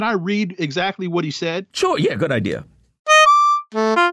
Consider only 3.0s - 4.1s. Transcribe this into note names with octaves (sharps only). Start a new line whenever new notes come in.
D#5
D6
A3
F4